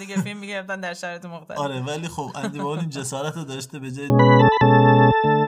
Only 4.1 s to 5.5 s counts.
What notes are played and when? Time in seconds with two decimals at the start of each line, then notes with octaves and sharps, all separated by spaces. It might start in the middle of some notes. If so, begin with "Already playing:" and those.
Already playing: B2 G#3 C#4
4.19 B4 B5
4.39 A4 A5
4.52 B5
4.61 B2 G#3 C#4 A4 A5
5.24 D3 A3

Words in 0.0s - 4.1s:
دیگه فیلم می‌گرفتن در شرایط مختلف. آره ولی خب اندی وارهول این جسارت رو داشته به جای